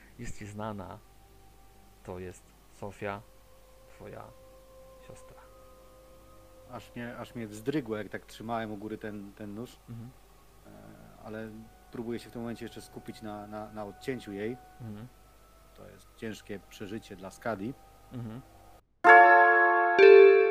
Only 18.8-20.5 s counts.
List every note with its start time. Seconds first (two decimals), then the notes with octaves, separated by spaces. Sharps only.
19.04 F4 A4 C#5
19.99 G4 A4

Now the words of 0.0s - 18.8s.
jest ci znana. To jest Sofia, twoja siostra. Aż mnie, aż mnie wzdrygło, jak tak trzymałem u góry ten, ten nóż, Mhm. e, ale próbuję się w tym momencie jeszcze skupić na, na, na odcięciu jej. Mhm. To jest ciężkie przeżycie dla Skadi, Mhm.